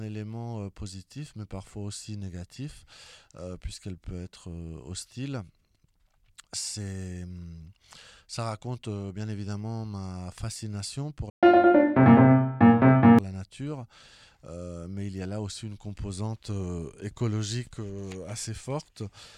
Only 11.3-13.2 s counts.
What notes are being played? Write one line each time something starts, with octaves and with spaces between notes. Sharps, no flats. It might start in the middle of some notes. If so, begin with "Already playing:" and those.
F4
F4
F4
D4
C3
A#2
C3
A#2
C3
A#2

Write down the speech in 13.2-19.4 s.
la nature, mais il y a là aussi une composante écologique assez forte.